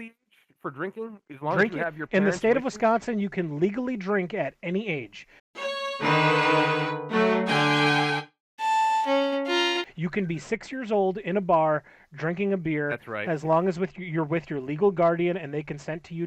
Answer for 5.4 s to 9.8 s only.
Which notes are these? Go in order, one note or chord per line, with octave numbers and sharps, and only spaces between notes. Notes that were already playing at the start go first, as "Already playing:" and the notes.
C#5
D3 D#3 B4
F#3 A3
D3 G5 G#5
A5
C#4
F4 A#5